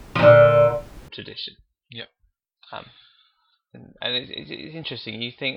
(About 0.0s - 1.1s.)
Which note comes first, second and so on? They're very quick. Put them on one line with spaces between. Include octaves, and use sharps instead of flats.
F3 A#2 D3